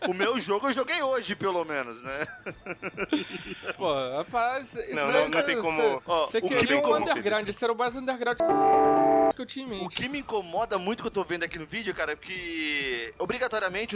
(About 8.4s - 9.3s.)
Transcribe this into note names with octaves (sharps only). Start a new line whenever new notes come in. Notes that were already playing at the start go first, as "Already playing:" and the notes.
Already playing: F#3 A3 E4
D3 G4
E3
E3 D4
D3
E3 D4